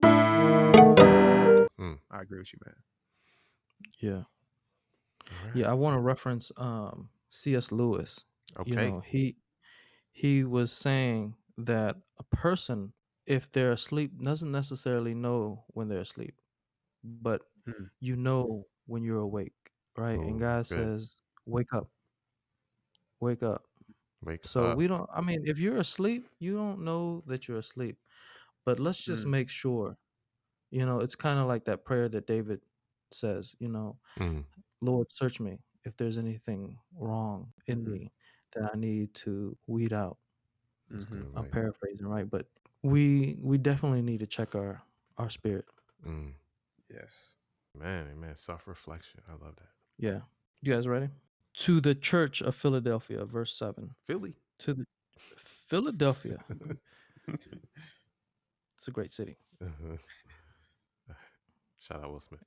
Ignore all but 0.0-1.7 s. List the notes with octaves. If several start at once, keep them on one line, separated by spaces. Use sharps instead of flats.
A2 D4 E5
D#3
A3 G#4 F#5
A#1 E2 G3 B4 D#5
A#4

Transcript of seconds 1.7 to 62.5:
Mm. I agree with you, man. Yeah. All right. Yeah. I want to reference um, C.S. Lewis. Okay. You know, he he was saying that a person, if they're asleep, doesn't necessarily know when they're asleep, but Hmm. you know when you're awake, right? Oh, and God good. says, "Wake up, wake up." Wake So up. we don't. I mean, if you're asleep, you don't know that you're asleep. But let's just Mm. make sure. You know, it's kind of like that prayer that David says. You know, Mm. Lord, search me if there's anything wrong in Mhm. me that I need to weed out. Mhm. I'm paraphrasing, right? But we we definitely need to check our our spirit. Mm. Yes. Man, man, self reflection. I love that. Yeah. You guys ready? To the church of Philadelphia, verse seven. Philly. To the Philadelphia. It's a great city. Uh-huh. Shout out Will Smith.